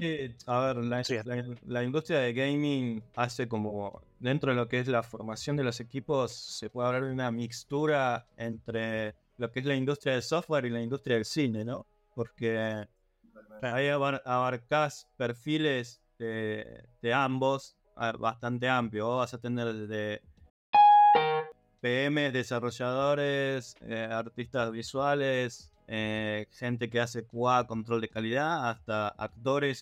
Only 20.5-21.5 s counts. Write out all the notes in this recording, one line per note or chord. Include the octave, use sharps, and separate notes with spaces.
G#5
A#4 G5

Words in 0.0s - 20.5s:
Sí, a ver, la, Sí. la- la industria de gaming hace como, dentro de lo que es la formación de los equipos, se puede hablar de una mixtura entre lo que es la industria del software y la industria del cine, ¿no? Porque ahí abar- abarcás perfiles de, de ambos bastante amplio. Vas a tener desde